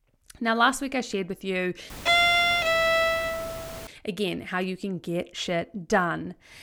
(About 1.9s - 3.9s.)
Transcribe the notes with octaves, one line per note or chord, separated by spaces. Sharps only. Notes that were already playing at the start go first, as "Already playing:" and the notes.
F5
E5